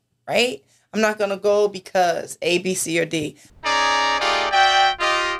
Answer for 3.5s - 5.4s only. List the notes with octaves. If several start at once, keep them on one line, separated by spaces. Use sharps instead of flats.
C#4 D#4 G#4 D5 A#5
A3 D#4 F4 G4 G#4 D5
F#4 D5 E5 G5
F4 G4 D#5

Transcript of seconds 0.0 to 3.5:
right? I'm not going to go because A, B, C, or D.